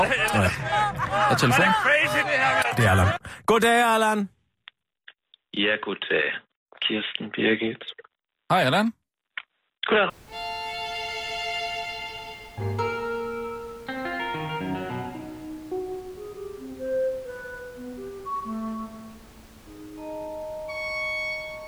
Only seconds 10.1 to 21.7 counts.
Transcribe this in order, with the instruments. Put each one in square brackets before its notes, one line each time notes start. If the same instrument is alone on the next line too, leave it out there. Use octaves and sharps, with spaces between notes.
[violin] A4 F5
[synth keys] G#2 G4 C7 [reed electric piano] A#3 G#5
[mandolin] A#4 [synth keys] E6
[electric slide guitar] C4
F4
A#4
D#3
A#4
F#2
F#3
B2
[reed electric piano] D#4
F#4
[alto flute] G#4
G4
C4
C5
B4
B3
G4
C#6
A3
[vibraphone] D#4 G#4
D#5 A5 A#5
[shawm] C#6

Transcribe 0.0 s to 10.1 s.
Hov. Og telefon. Det er Allan. Goddag, Allan. Ja, goddag. Kirsten Birgit. Hej, Allan. Goddag,